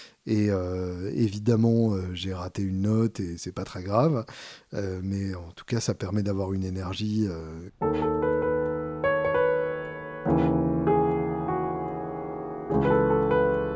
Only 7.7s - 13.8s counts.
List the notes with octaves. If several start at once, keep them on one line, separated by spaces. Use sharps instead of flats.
D#2 D#3 A4
A4
B4
B4
C#5
C#5
B4
D#2 C#3 E3
G#4
F#4
C#2 C#3 E3 G#4
B4
A4
A4
B4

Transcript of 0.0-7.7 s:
Et euh, évidemment, j'ai raté une note et c'est pas très grave. mais en tout cas, ça permet d'avoir une énergie